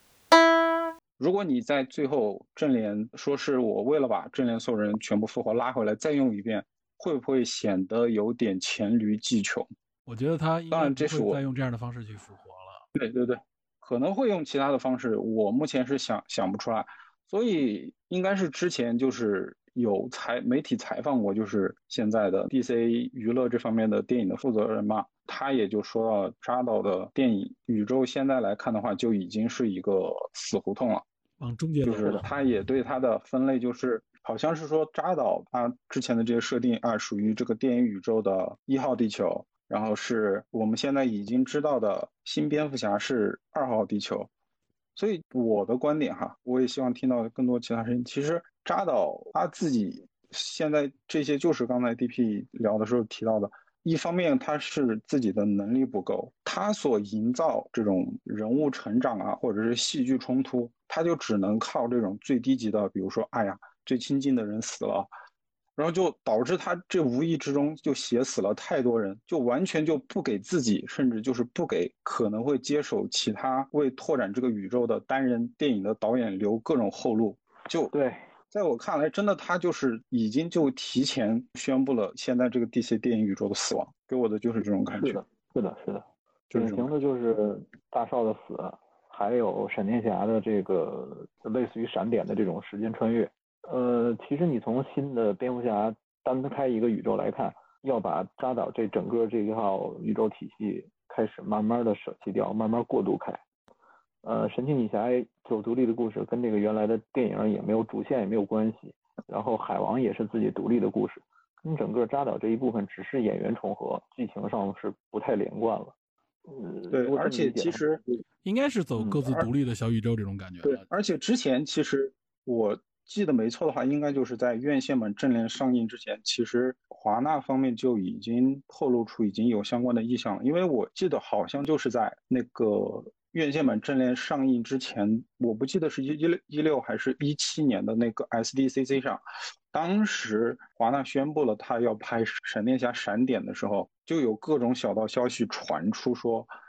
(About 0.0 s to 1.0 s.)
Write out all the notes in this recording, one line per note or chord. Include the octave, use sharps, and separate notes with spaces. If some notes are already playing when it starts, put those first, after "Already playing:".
E4